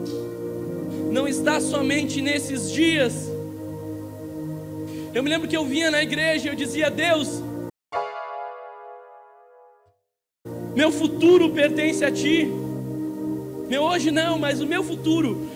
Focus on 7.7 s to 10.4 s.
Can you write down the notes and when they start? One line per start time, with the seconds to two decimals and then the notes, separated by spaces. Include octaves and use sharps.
7.92 G#4 B4 D5 E5 F5 C#6